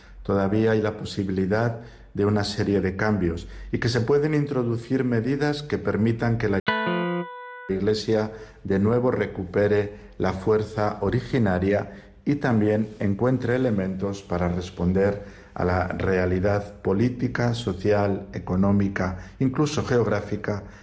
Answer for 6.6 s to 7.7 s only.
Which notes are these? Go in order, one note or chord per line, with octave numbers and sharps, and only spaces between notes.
A3 B4
F3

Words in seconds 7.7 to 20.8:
Iglesia de nuevo recupere la fuerza originaria y también encuentre elementos para responder a la realidad política, social, económica, incluso geográfica